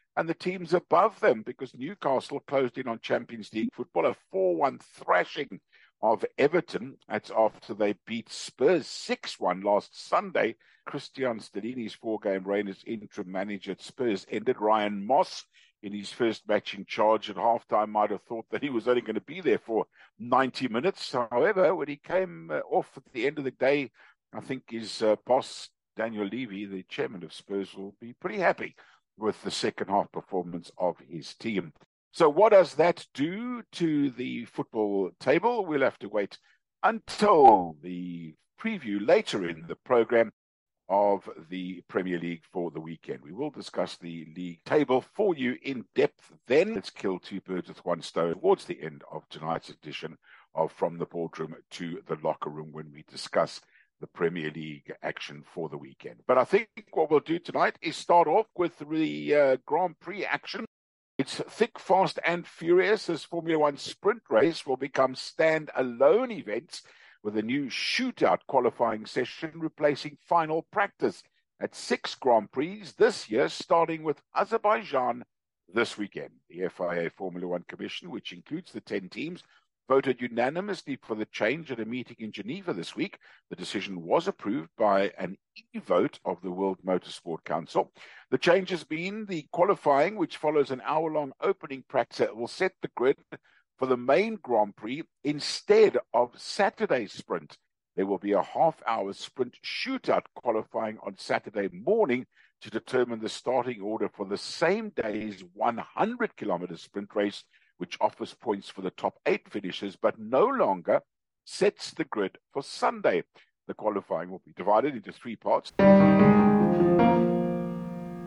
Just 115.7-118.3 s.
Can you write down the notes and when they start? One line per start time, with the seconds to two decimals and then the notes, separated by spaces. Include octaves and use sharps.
115.79 D#3 G3
116.00 D#3
116.19 D#3 G#3
116.39 D#3
116.60 F3
116.80 F3
116.99 F3 A#3